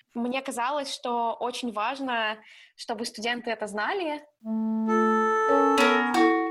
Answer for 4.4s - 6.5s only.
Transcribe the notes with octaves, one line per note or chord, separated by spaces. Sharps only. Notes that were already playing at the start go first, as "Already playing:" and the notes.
A3
F4 A4
C#4 A#4 C#5
B3 C#4 A#4 C#5
E4 F#4 A4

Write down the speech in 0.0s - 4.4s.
Мне казалось, что очень важно, чтобы студенты это знали,